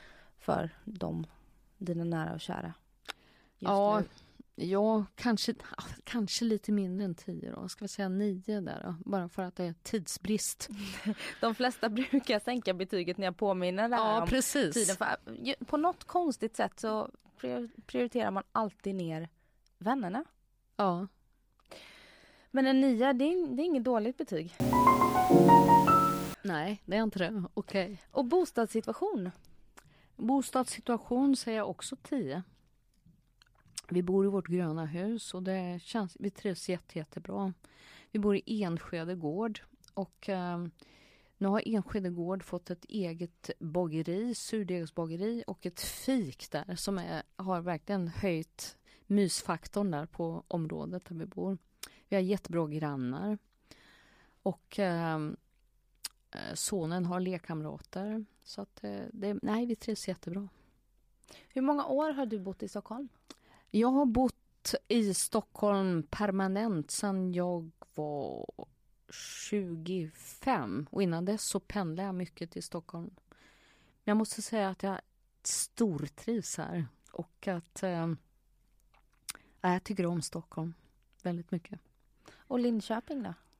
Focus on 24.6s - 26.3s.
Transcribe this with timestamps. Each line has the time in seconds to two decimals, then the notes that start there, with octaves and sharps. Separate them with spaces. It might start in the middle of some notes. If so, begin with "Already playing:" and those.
Already playing: C#2 B2 C#4
24.73 B5
24.87 C6
25.01 C6
25.15 F#5
25.30 D3 F#3 A#3 C#4 F4
25.48 A#5
25.68 A#5
25.87 E6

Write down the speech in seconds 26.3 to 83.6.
Nej, det är inte det. Okej. Okay. Och bostadssituation? Bostadssituation säger jag också 10. Vi bor i vårt gröna hus och det känns, vi trivs jätte, jättebra. Vi bor i Enskede gård och eh, nu har Enskede gård fått ett eget bageri, surdegsbageri och ett fik där som är, har verkligen höjt mysfaktorn där på området där vi bor. Vi har jättebra grannar. Och ehm, eh, sonen har lekkamrater. Så att eh, det, nej, vi trivs jättebra. Hur många år har du bott i Stockholm? Jag har bott i Stockholm permanent sedan jag var 25 och innan dess så pendlade jag mycket till Stockholm. Jag måste säga att jag stortrivs här och att eh, jag tycker om Stockholm väldigt mycket. Och Linköping då?